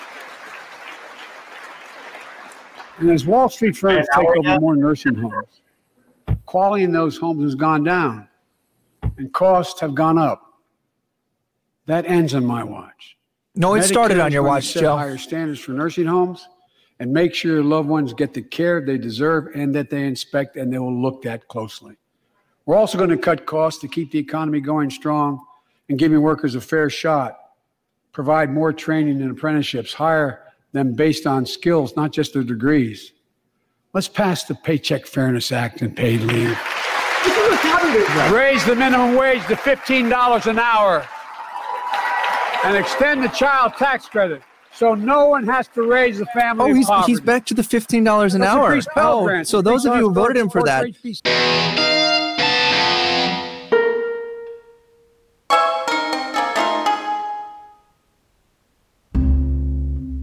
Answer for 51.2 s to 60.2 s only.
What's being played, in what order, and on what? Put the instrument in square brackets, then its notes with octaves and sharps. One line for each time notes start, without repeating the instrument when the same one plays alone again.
[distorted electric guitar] E2 [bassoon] B2
[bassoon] D#4 [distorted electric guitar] F5
[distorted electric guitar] C#3 A5 [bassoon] B3
[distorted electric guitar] F2
[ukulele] A#4
[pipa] C5 E5 G#5 C#6
D#4 A#4
C4
A#3 G#4 A4
A3 D#4 F4 A#4
G#4
[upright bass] C#2 C4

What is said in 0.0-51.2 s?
and as Wall Street firms take over yeah. more nursing homes, quality in those homes has gone down and costs have gone up. That ends on my watch. No, it started on your going to watch, set Joe. Higher standards for nursing homes and make sure your loved ones get the care they deserve and that they inspect and they will look at closely. We're also going to cut costs to keep the economy going strong and giving workers a fair shot. Provide more training and apprenticeships, hire them based on skills, not just their degrees. Let's pass the Paycheck Fairness Act and paid leave. Raise the minimum wage to $15 an hour and extend the child tax credit so no one has to raise the family Oh, he's poverty. he's back to the fifteen dollars an Let's hour. Oh, Grants, so those of you who voted him for that, HBCU.